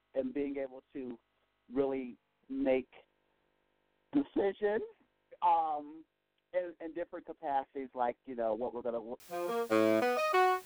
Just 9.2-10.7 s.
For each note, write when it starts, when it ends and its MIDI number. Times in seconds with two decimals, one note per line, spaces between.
9.31 9.46 53
9.49 9.62 58
9.70 9.99 45
10.02 10.13 59
10.17 10.30 75
10.33 10.54 66